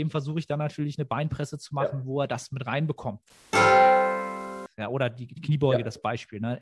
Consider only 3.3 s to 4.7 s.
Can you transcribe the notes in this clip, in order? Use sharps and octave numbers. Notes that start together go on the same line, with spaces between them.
G3 C4 F4 G4 A4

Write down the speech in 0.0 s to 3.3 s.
dem versuche ich dann natürlich eine Beinpresse zu machen, wo er das mit reinbekommt.